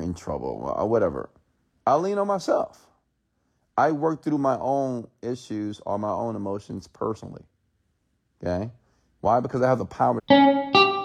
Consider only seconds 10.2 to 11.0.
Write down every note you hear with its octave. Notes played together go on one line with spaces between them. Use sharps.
C#4
G4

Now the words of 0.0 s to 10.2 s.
in trouble or uh, whatever? I lean on myself. I work through my own issues or my own emotions personally. Okay? Why? Because I have the power